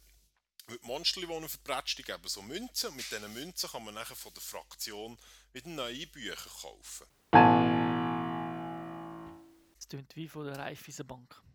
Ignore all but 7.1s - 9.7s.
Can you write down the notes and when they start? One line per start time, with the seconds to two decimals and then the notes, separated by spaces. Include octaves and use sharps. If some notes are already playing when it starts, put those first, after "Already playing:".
7.33 A1 B2 G#5 A5